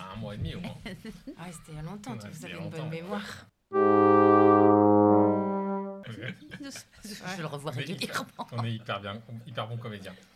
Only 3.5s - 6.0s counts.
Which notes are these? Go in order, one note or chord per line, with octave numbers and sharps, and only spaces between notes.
G#2 G4
G3